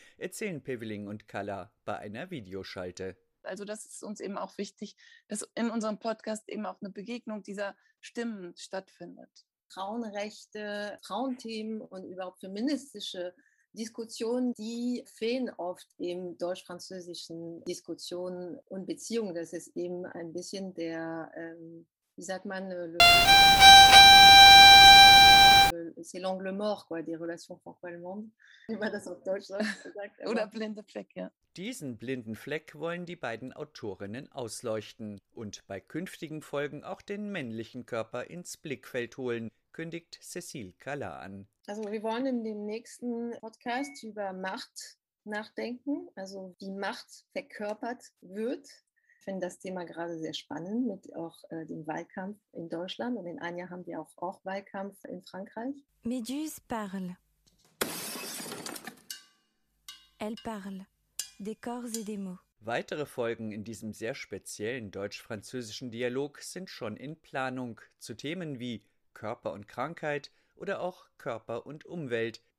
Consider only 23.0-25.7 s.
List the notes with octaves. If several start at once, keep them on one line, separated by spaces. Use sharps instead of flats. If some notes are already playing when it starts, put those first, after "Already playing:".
Already playing: F5
G5
G5
G5